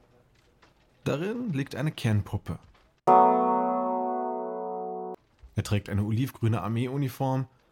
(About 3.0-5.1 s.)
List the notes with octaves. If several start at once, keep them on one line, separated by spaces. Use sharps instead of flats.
F#3 A3 B3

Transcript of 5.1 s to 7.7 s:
Er trägt eine olivgrüne Armeeuniform